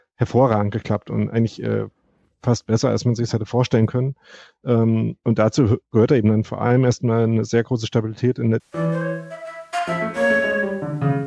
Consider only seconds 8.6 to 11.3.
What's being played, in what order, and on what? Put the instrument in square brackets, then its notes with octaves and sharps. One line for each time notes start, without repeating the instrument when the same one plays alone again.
[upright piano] E3 [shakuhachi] D5
[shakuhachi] C5
C#5
E5
E5
F5
[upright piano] F3 [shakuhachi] E5
[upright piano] A3
[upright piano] A#3 [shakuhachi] C#5
[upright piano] A3
G#3
G3
D3
C#3